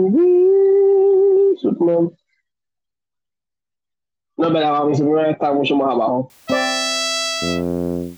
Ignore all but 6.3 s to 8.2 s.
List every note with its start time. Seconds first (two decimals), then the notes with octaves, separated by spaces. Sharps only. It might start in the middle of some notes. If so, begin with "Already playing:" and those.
6.50 C4 D5 E5
7.42 F2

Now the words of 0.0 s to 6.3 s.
Superman. No, pero Batman Superman está mucho más abajo.